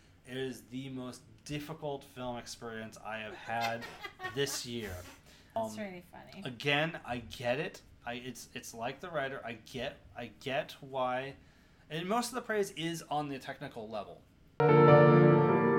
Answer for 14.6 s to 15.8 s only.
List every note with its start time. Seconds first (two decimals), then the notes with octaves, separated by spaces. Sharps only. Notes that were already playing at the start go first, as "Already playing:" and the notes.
Already playing: D3 A#4
14.68 F3 A#3 A4
14.88 D3 D5
15.08 F3 A#3
15.29 A2
15.49 G3 A#3